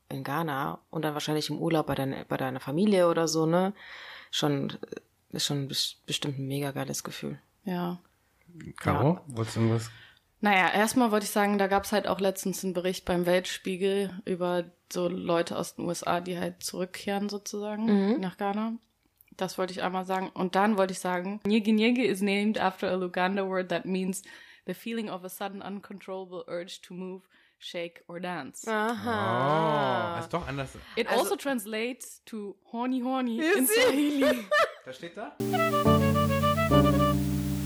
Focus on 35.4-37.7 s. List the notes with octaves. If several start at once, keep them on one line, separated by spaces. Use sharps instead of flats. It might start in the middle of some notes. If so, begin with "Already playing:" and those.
Already playing: B2 A3 D4 G4
F#5
E5
D5
F#2 D3 A3 D5
C#5
D5
C#5
D5
E5
D2 C#3 G3 D4 D5
D5
C#5
D5